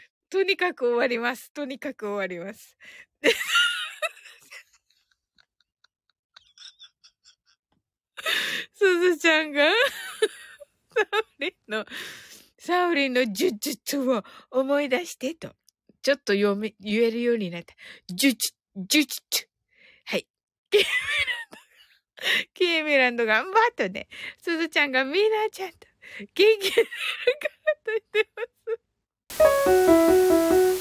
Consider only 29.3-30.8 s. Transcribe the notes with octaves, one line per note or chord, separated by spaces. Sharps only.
D#5
C#5
F#4
E4
F#4
E4
F#4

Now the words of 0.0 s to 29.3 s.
とにかく終わります。とにかく終わります。すずちゃんがサウリンの、サウリンの呪術を思い出してと、ちょっと読め、言えるようになった。呪術、呪術。キーミランド、キーミランドが、バッとね、すずちゃんがミラちゃんと、元気になるからと言ってま